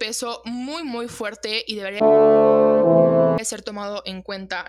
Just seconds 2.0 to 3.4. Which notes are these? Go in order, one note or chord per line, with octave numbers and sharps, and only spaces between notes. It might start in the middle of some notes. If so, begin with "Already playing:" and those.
Already playing: D2 D3 A3
C5
E2 C3 E3 A3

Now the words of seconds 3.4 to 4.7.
de ser tomado en cuenta,